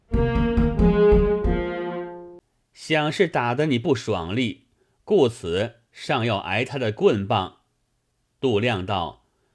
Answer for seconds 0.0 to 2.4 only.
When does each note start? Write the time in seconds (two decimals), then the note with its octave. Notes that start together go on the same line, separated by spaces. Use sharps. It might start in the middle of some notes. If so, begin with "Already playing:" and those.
0.14 C3 A#3
0.35 C#3
0.57 D#3
0.79 F3 G#3
1.12 F#3
1.44 F3 A#3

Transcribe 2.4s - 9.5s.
：“想是打得你不爽利，故此尚要挨他的棍棒。”杜亮道